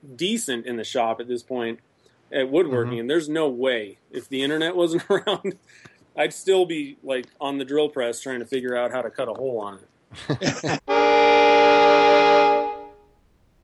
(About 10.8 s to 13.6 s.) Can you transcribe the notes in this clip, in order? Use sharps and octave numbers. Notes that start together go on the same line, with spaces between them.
D4 G#4 A#4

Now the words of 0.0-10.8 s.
decent in the shop at this point at woodworking, mm-hmm. and there's no way if the internet wasn't around, I'd still be like on the drill press trying to figure out how to cut a hole on it.